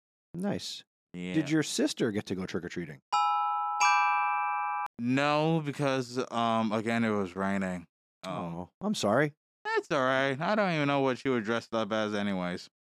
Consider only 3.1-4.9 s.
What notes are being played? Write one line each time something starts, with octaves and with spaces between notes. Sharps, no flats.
G#5 B5 E6
G#5 B5 D6 G6 D7 E7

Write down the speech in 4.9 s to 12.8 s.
No, because um again it was raining. Oh, Oh, I'm sorry. that's all right. I don't even know what she was dressed up as, anyways.